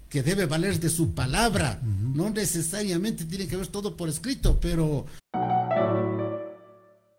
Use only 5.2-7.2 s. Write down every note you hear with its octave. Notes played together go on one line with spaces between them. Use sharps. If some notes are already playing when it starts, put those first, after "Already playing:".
B1 F#5
G5
F#5
E5
A2 F#3 D5
D5